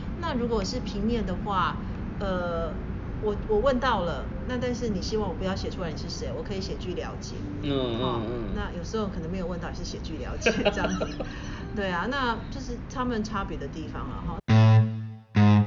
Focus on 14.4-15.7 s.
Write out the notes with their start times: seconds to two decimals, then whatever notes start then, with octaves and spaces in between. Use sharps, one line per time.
14.50 A2
15.36 G#2